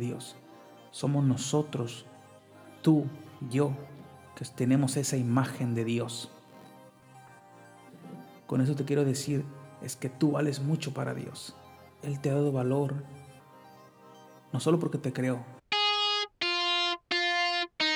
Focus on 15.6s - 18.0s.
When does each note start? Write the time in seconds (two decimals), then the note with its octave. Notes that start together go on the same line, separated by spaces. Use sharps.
15.73 G#4
16.42 F4
17.12 F4
17.81 D#4